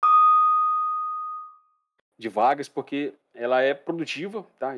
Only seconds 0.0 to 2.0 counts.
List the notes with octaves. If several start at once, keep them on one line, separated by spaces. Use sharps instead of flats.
D6 D#6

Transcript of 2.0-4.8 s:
de vagas, porque ela é produtiva, tá?